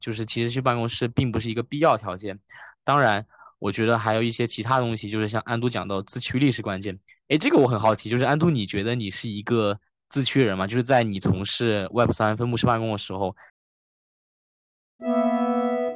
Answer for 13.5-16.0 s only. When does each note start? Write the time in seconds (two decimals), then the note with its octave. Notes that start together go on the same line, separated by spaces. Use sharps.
15.02 A#3 B3 E5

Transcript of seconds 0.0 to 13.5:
就是其实去办公室并不是一个必要条件。当然，我觉得还有一些其他东西，就是像安都讲到自驱力是关键。诶，这个我很好奇，就是安都，你觉得你是一个自驱人吗？就是在你从事 Web 三分布式办公的时候，